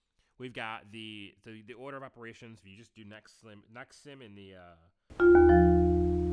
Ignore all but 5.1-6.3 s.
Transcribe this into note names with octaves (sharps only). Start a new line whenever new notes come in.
D#2 F4
D#2
F3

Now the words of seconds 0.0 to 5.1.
We've got the, the the order of operations. If you just do next sim next sim in the uh,